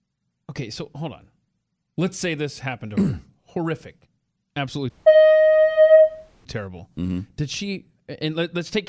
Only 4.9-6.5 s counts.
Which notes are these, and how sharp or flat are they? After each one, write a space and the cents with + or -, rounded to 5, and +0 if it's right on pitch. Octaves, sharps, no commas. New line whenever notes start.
D#5 +5